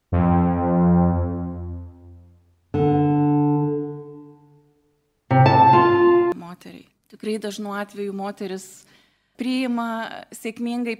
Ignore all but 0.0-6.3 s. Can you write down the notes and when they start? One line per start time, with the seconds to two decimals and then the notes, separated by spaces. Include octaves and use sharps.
0.12 F2
2.74 D3
5.31 C3
5.46 A5
5.73 F4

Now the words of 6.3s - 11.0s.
moteriai. Tikrai dažnu atveju moteris priima, sėkmingai